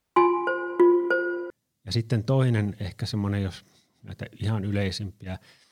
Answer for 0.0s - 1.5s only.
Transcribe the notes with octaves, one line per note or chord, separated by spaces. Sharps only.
F4 G#5 C6
C5
F4
C5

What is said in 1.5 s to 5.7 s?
Ja sitten toinen ehkä semmoinen, jos näitä ihan yleisimpiä